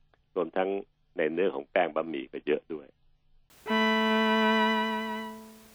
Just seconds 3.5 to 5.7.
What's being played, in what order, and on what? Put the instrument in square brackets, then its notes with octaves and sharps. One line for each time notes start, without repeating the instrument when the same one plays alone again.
[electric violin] A3 B5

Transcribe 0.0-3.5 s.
รวมทั้งในเนื้อของแป้งบะหมี่ก็เยอะด้วย